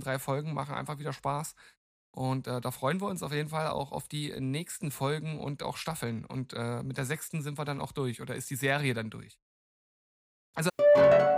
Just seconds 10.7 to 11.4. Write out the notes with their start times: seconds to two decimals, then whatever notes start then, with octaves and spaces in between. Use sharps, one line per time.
10.79 D5
10.95 C#3 F#3 A3 B4 D5
11.03 C#5
11.11 E5
11.19 F#5